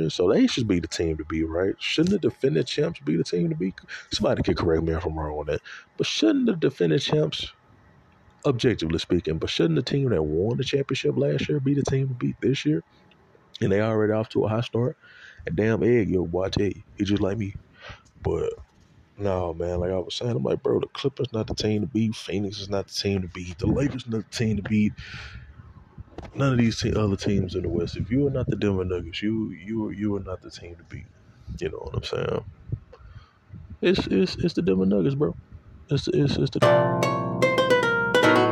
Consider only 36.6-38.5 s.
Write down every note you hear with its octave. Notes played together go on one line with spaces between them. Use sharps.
C2 A#2 F3 D5
C#5
C5
C5
B4
A#4
B4
A2 F#3 B3 D#4 A#4
F#4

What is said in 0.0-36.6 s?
year? So they should be the team to be, right? Shouldn't the defending champs be the team to be? Somebody can correct me if I'm wrong on that, but shouldn't the defending champs? Objectively speaking, but shouldn't the team that won the championship last year be the team to beat this year? and they already off to a high start. And damn egg, yo, boy, I tell you, he just like me. But no, man, like I was saying, I'm like, bro, the Clippers not the team to beat. Phoenix is not the team to beat. The Lakers not the team to beat. None of these te- other teams in the West. If you are not the Denver Nuggets, you you are you are not the team to beat. You know what I'm saying? It's it's it's the Denver Nuggets, bro. It's it's it's the